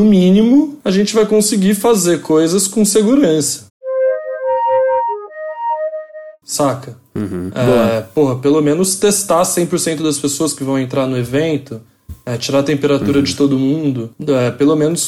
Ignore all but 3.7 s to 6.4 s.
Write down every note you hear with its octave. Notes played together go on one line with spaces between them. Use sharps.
C5
D#5
C5
A#5
C5
A#5
G#4
D#5
A#5
D#5
D#5
D#5